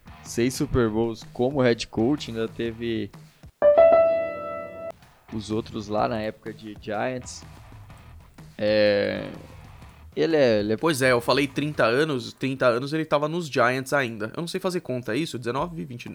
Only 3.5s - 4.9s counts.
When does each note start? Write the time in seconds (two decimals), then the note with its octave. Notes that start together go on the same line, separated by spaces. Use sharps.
3.62 D5
3.78 E5
3.92 E5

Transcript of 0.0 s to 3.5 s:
seis Super Bowls como head coach, ainda teve